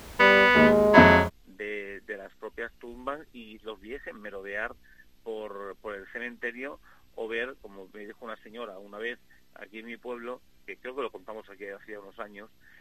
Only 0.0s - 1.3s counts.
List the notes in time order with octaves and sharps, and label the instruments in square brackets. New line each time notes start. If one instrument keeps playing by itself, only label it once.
[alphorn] G3 [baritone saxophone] B3
[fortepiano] D#2 [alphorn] G#3
[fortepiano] F2 E5 B5 [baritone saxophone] F#3